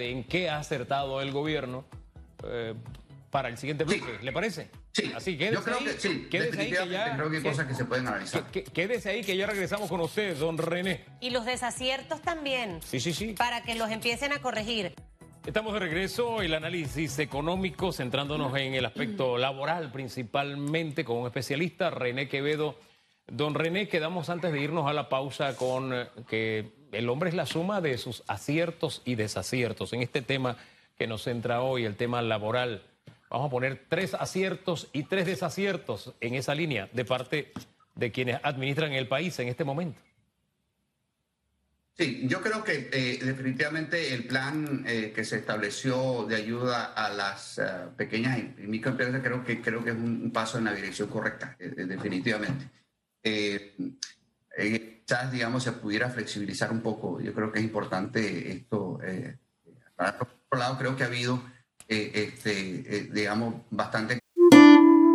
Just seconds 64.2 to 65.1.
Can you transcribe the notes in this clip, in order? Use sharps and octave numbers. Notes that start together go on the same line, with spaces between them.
F4
D4 E4